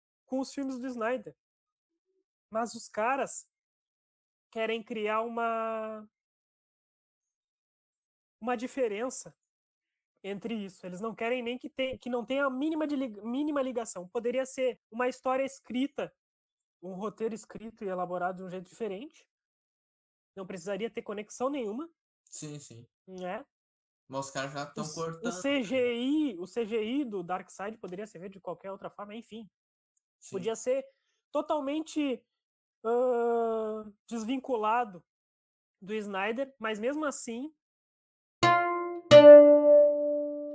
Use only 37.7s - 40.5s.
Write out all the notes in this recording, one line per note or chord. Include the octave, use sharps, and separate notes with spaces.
F4
D4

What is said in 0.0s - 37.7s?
com os filmes do Snyder. Mas os caras querem criar uma uma diferença entre isso. Eles não querem nem que, te, que não tenha a mínima, de, mínima ligação. Poderia ser uma história escrita, um roteiro escrito e elaborado de um jeito diferente. Não precisaria ter conexão nenhuma. Sim, sim. Né? Mas os caras já estão cortando. O CGI, o CGI do Darkseid poderia ser feito de qualquer outra forma, enfim. Sim. Podia ser totalmente uh, desvinculado do Snyder, mas mesmo assim